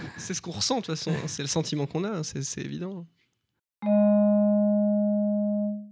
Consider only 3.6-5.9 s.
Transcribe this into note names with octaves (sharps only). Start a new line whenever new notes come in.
G#3 D#5